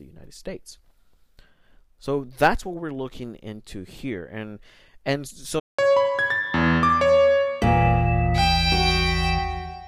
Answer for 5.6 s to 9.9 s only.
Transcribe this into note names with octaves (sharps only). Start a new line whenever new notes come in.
C#5
B5
G#6
A6
E2
D6
C#5
G1 D#2 A#2 E3
G5
F#4